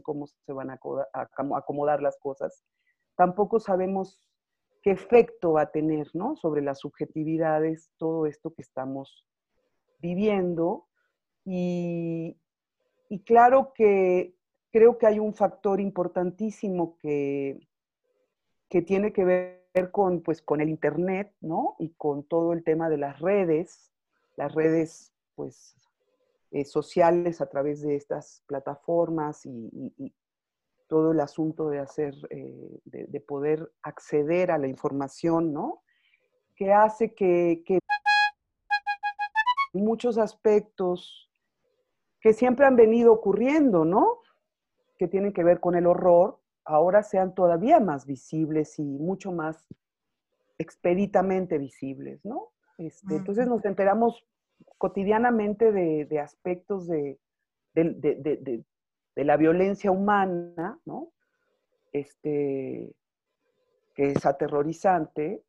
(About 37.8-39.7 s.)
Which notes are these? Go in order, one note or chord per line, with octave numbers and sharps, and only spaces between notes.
G#5
G#5
G#5
G#5
G#5
G#5
A5
B5
C#6